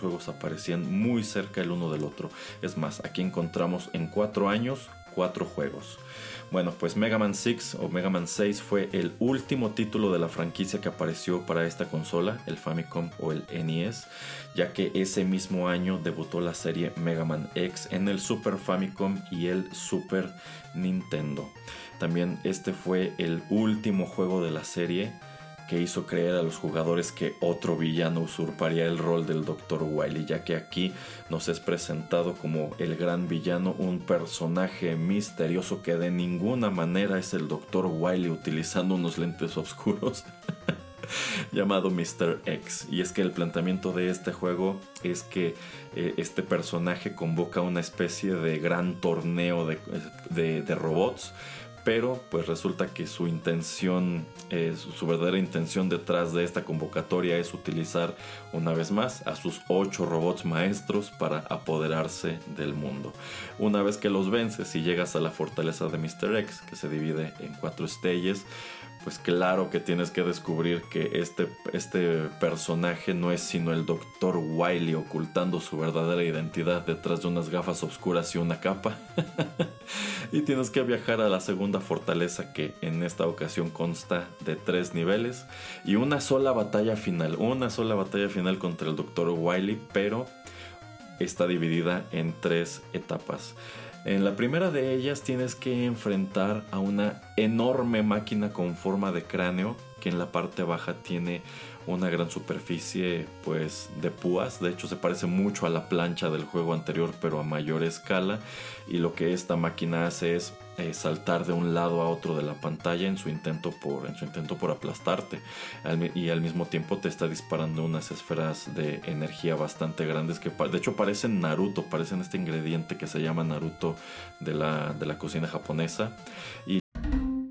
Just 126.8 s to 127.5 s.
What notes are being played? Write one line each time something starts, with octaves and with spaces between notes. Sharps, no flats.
A#3
D4
C4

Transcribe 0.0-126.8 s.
juegos aparecían muy cerca el uno del otro. Es más, aquí encontramos en 4 años 4 juegos. Bueno, pues Mega Man 6 o Mega Man 6 fue el último título de la franquicia que apareció para esta consola, el Famicom o el NES, ya que ese mismo año debutó la serie Mega Man X en el Super Famicom y el Super Nintendo. También este fue el último juego de la serie que hizo creer a los jugadores que otro villano usurparía el rol del Dr. Wily, ya que aquí nos es presentado como el gran villano, un personaje misterioso que de ninguna manera es el Dr. Wily utilizando unos lentes oscuros. llamado Mr. X. Y es que el planteamiento de este juego es que eh, este personaje convoca una especie de gran torneo de robots pero pues resulta que su intención, eh, su, verdadera intención detrás de esta convocatoria es utilizar una vez más a sus ocho robots maestros para apoderarse del mundo. Una vez que los vences y llegas a la fortaleza de Mr. X, que se divide en cuatro estrellas, pues claro que tienes que descubrir que este, este personaje no es sino el Dr. Wily ocultando su verdadera identidad detrás de unas gafas oscuras y una capa. y tienes que viajar a la segunda fortaleza que en esta ocasión consta de tres niveles y una sola batalla final, una sola batalla final contra el Dr. Wily, pero está dividida en tres etapas. En la primera de ellas tienes que enfrentar a una enorme máquina con forma de cráneo que en la parte baja tiene una gran superficie pues de púas. De hecho se parece mucho a la plancha del juego anterior pero a mayor escala. Y lo que esta máquina hace es eh, saltar de un lado a otro de la pantalla en su intento por, en su intento por aplastarte. y al mismo tiempo te está disparando unas esferas de energía bastante grandes que de hecho parecen Naruto, parecen este ingrediente que se llama Naruto de la, de la cocina japonesa. Y